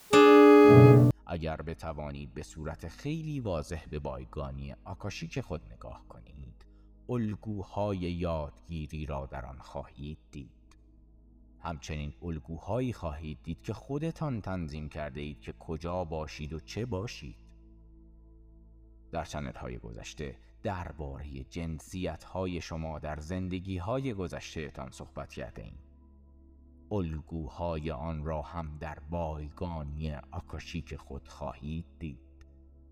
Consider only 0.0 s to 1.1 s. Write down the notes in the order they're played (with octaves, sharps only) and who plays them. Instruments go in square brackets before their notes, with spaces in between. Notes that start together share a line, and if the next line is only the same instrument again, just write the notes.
[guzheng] D4 [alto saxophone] G#4
[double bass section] F#1 B2 A3